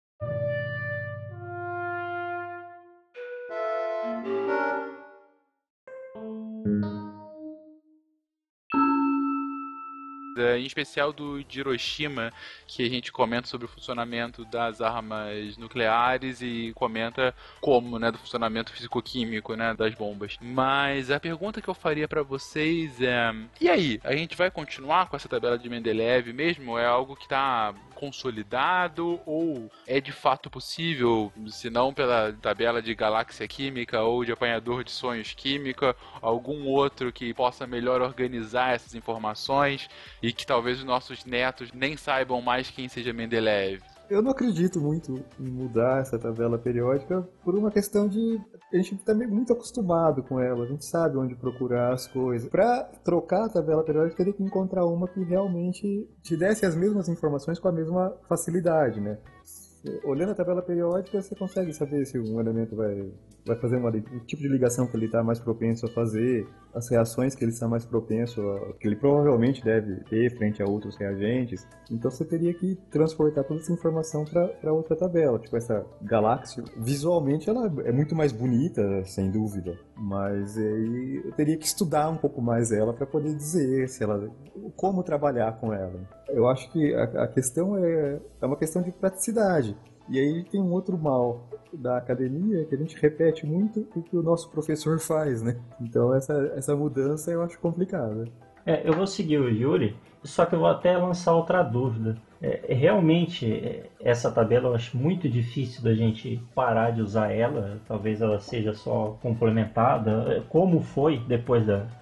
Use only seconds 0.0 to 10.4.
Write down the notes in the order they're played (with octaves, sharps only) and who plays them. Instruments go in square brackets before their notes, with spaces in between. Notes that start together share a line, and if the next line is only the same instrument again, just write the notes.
[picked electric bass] G#2 B2 D#3 [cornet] D5
[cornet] F4
[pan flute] B4
[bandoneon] F4 A4 E5
[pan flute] A#3
[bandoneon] A2 C#4 [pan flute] G4
[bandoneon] C#4 D4 A#4
[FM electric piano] C5
A3
G#2
D#4
[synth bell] C#4 E6 E7